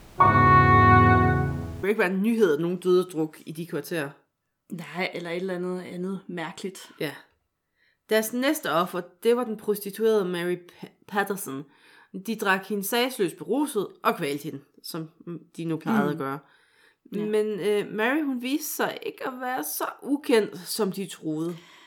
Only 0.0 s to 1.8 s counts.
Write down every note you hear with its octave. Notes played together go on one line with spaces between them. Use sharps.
E2 G#2 C#3 F#4 C#6